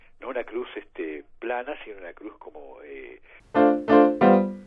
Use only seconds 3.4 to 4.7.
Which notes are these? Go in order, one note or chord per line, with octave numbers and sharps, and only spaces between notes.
A3 D4 F4 C5
A3 D4 F4 C5
G3 B3 F4 C5